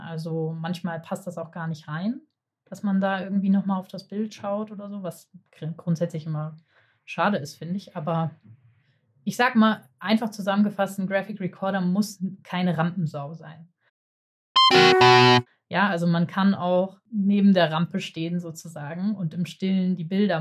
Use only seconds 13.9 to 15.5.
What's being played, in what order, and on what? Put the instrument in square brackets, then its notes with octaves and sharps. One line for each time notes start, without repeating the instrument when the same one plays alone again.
[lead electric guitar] C6
[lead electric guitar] C4 A#4 [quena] F#4
[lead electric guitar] B2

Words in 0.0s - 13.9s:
Also manchmal passt das auch gar nicht rein, dass man da irgendwie nochmal auf das Bild schaut oder so, was grundsätzlich immer schade ist, finde ich. Aber ich sag mal, einfach zusammengefasst, ein Graphic Recorder muss keine Rampensau sein.